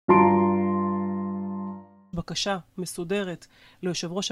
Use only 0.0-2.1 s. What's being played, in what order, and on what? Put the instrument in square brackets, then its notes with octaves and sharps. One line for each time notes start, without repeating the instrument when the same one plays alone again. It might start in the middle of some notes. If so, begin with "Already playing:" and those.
[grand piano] G2 F4 A5 A#5 C6 D7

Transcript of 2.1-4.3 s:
בקשה מסודרת ליושב ראש